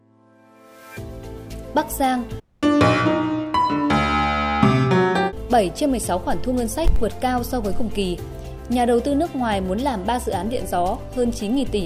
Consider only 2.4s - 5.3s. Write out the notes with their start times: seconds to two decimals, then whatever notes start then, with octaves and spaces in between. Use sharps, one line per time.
2.63 D4
2.81 B1
3.06 D#4
3.54 B5
3.70 D3
3.90 D2
4.63 C3
4.91 F#3
5.15 G4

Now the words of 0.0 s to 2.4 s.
Bắc Giang,